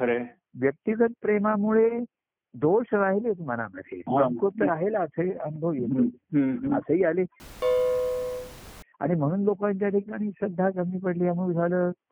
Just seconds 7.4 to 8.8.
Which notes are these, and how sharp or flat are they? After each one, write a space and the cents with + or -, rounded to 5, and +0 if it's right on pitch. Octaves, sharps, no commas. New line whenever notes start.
B4 +30 D#5 +0 C6 +45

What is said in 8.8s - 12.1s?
आणि म्हणून लोकांच्या ठिकाणी श्रद्धा कमी पडली अमुक झालं.